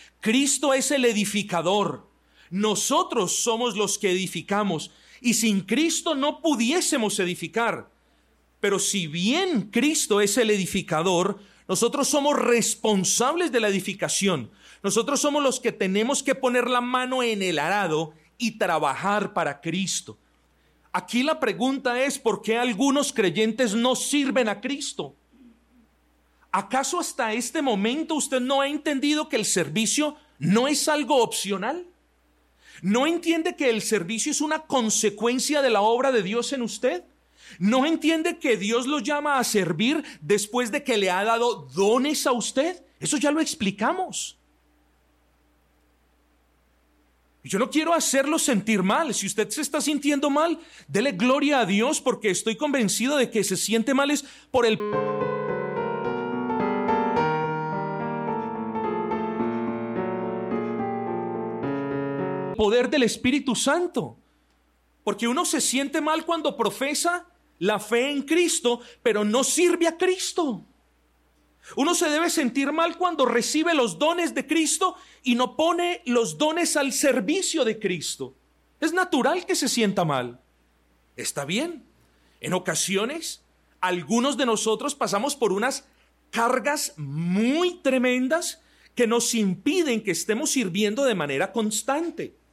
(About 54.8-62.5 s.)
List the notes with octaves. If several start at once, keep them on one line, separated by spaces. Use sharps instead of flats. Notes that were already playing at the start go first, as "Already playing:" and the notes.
Already playing: G#3
D3 C5
D3 B4
F#3 B4
A3 A#4
B2 A#4
B2
A4
G3 G#4
A#3 A4
D#3 A#4
D#3
G3
A#3
A2 A4
A2
A4
F3 G#4
A3 A4
A#2
A#2
F#3
A3
A#2 G#4
A#2 G4
F3
A3
C#3
C#3
F#3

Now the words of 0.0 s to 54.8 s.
Cristo es el edificador. Nosotros somos los que edificamos y sin Cristo no pudiésemos edificar. Pero si bien Cristo es el edificador, nosotros somos responsables de la edificación. Nosotros somos los que tenemos que poner la mano en el arado y trabajar para Cristo. Aquí la pregunta es, ¿por qué algunos creyentes no sirven a Cristo? ¿Acaso hasta este momento usted no ha entendido que el servicio no es algo opcional? ¿No entiende que el servicio es una consecuencia de la obra de Dios en usted? ¿No entiende que Dios lo llama a servir después de que le ha dado dones a usted? Eso ya lo explicamos. Yo no quiero hacerlo sentir mal. Si usted se está sintiendo mal, dele gloria a Dios porque estoy convencido de que se siente mal es por el